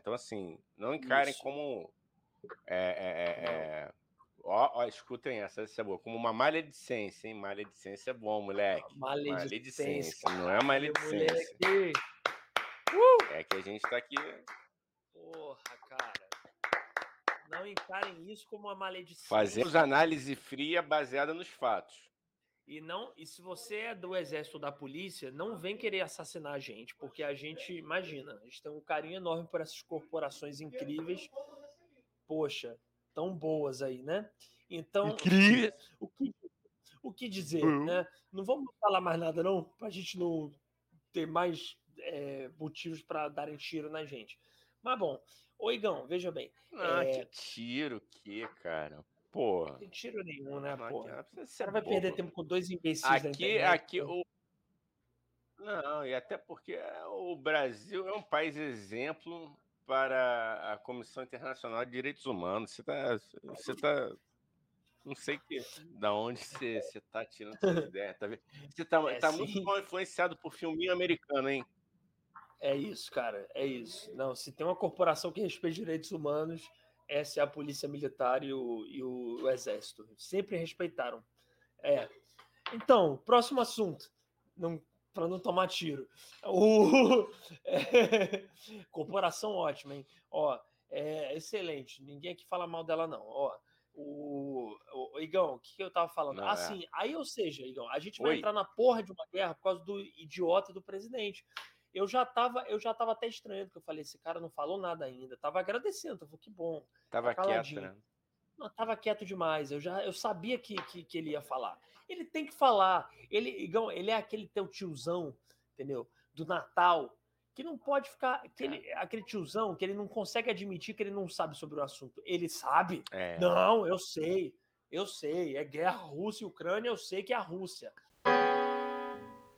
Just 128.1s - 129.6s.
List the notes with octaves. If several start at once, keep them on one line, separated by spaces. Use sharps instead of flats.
B3 C#4 G#4 C#5 G5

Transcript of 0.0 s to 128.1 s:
Então, assim, não encarem Isso. como. É, é, é, é, ó, ó, escutem essa, essa é boa. Como uma maledicência, hein? Maledicência é bom, moleque. Maledicência. maledicência. Não é maledicência. Uh! É que a gente está aqui. Porra, cara. Não encarem isso como uma maledicência. Fazemos análise fria baseada nos fatos. E não, e se você é do exército da polícia, não vem querer assassinar a gente, porque a gente, imagina, a gente tem um carinho enorme por essas corporações incríveis. Poxa, tão boas aí, né? Então, incríveis. O que, o que dizer, uhum. né? Não vamos falar mais nada não, para a gente não ter mais é, motivos para darem tiro na gente. Mas bom, Oigão, veja bem. Ah, é... que tiro que, cara. Pô. Não tem tiro nenhum, né, pô? O cara vai perder tempo com dois imbecis aqui, internet, Aqui, o... Não, e até porque o Brasil é um país exemplo para a Comissão Internacional de Direitos Humanos. Você está. Você tá. Não sei que, da onde você está tirando essa ideia. Tá você está é, tá muito mal influenciado por filminho americano, hein? É isso, cara. É isso. Não, se tem uma corporação que respeita direitos humanos, essa é a polícia militar e o, e o, exército. Sempre respeitaram. É. Então, próximo assunto. Não, para não tomar tiro. O... É... Corporação ótima, hein? Ó, é excelente. Ninguém aqui fala mal dela, não. Ó, o, o Igão, o que, que eu tava falando? Não, assim, é. aí, ou seja, Igão, a gente vai Oi. entrar na porra de uma guerra por causa do idiota do presidente eu já tava, eu já tava até estranhando, porque eu falei, esse cara não falou nada ainda, tava agradecendo, eu falei, que bom. Tava tá quieto, né? Não, tava quieto demais. Eu já eu sabia que, que, que, ele ia falar. Ele tem que falar. Ele, Igão, ele é aquele teu tiozão, entendeu? Do Natal, que não pode ficar. Que ele, é. aquele tiozão que ele não consegue admitir que ele não sabe sobre o assunto. Ele sabe? É. Não, eu sei. Eu sei. É guerra Rússia e Ucrânia, eu sei que é a Rússia.